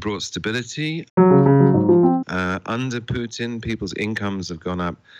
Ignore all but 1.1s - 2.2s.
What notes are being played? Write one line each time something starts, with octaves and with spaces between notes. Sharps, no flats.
F#3
C#3
C#3
F#3
G#2
F3
C4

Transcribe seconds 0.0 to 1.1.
brought stability.